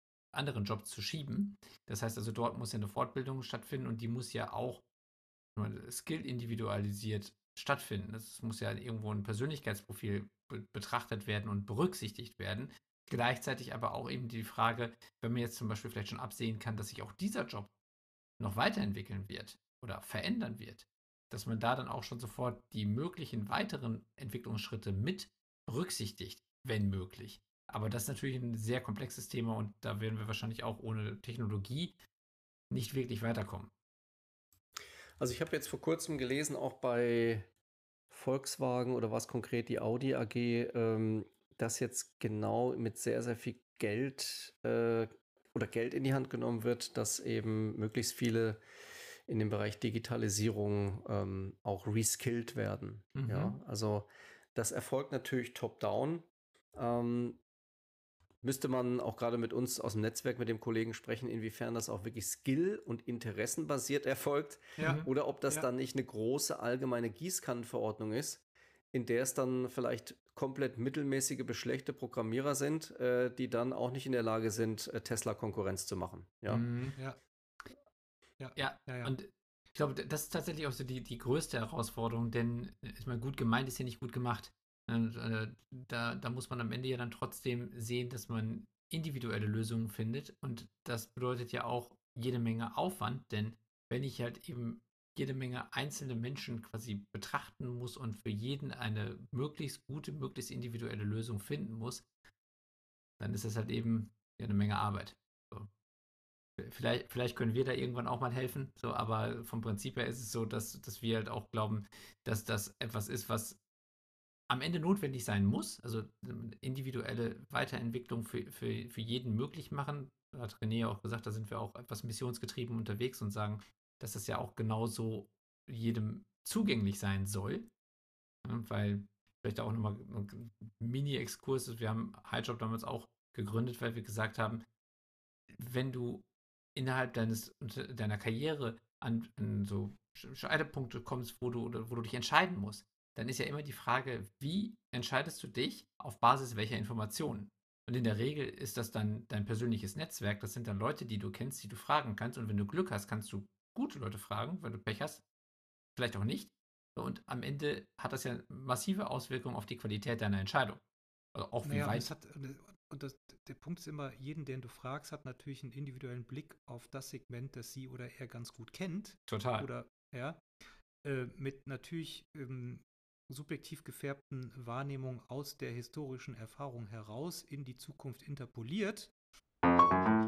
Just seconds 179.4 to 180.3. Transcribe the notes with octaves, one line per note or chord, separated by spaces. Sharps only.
F2
C#6
F#2
A2